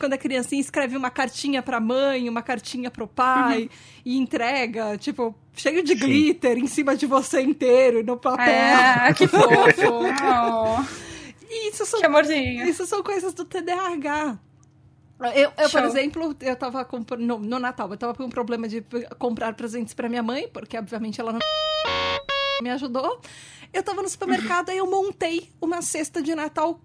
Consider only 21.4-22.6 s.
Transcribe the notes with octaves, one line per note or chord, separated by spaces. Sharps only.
D#5
A#4 C#5
C#5